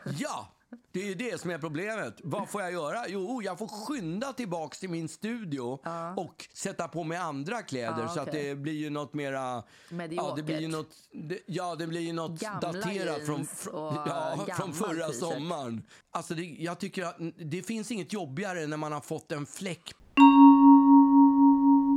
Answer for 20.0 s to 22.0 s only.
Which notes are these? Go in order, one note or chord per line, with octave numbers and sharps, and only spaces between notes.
C#4 A#5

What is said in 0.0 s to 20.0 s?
Ja! Det är det som är problemet. Vad får jag göra? Jo, jag får skynda tillbaks till min studio och sätta på mig andra kläder Ja, så att det blir ju något mera... Ja, det blir ju Mediokert. något, det, ja, det blir ju något Gamla daterat från, och ja, från förra t-shirt. sommaren. Alltså det, jag tycker att det finns inget jobbigare när man har fått en fläck